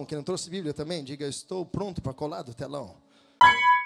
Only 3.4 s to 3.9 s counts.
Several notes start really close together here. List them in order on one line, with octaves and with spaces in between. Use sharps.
B5 G#6 C#7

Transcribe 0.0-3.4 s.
Quem não trouxe Bíblia também, diga, eu estou pronto para colar do telão.